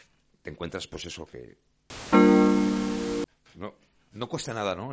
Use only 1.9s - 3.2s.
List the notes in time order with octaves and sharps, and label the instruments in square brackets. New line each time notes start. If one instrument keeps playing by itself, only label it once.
[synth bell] G3 A#3 D4 F4 A#4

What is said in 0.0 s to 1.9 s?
te encuentras pues eso que